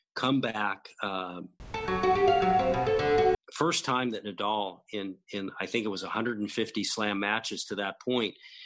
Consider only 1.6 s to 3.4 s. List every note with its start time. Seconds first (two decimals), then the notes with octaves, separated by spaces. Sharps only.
1.74 A4
1.88 F#3
2.03 F#4
2.15 G4
2.28 F5
2.42 F#3
2.59 C4
2.74 B2
2.86 A4
2.99 D3
3.18 F#4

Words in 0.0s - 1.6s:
come back. Uh,